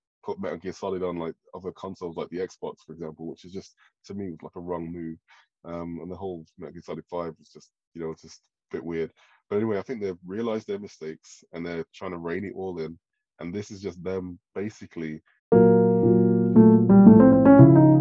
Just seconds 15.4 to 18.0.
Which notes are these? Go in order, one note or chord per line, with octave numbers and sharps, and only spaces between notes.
A#2 F#3 A#3
A#2 F#3
A#2 F#3 A3
G3
A2 F3 A3
C4
C4
C#4
C#3 F3 E4
D#4